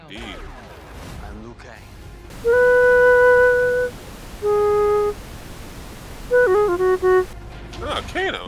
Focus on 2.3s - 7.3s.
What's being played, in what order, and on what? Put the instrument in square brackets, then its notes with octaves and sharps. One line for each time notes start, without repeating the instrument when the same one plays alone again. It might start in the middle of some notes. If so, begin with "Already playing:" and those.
[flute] A#4
B4
G#4
B4
F#4
G#4
F4
F#4
F#4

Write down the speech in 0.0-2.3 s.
indeed. I'm Liu Kang.